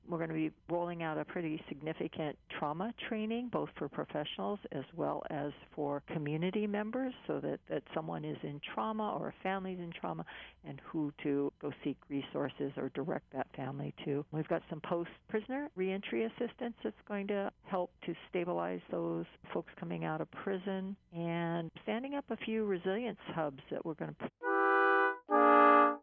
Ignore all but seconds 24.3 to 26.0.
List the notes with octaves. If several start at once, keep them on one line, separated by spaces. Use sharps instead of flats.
E4 G4 B4
A#3 D4 G#4